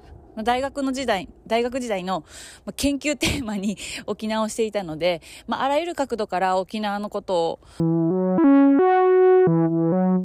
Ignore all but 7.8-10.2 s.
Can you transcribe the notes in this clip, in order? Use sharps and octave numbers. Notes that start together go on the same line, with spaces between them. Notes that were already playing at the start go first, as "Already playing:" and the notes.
Already playing: E3
F#3
E4
C#4
F#4
E3
E3
F#3